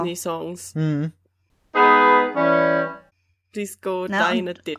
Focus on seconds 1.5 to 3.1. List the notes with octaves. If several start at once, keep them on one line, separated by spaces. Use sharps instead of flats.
G#3 B3 D#4 G#4 B4
E3 G3 C#4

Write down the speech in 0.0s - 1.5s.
Disney-Songs. Mhm.